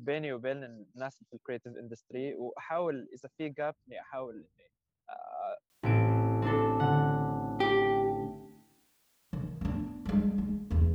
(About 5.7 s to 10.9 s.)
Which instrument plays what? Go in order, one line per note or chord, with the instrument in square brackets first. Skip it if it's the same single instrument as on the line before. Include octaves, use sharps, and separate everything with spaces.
[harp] A1 C4 D7
C4 D4 A4
D3 F#5
[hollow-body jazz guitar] G4
[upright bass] D#3
B3 D4
G3 G#3
G#3
E2 E3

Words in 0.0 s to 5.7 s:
بيني وبين الناس في ال creative industry وأحاول إذا في gap إني أحاول إني آه،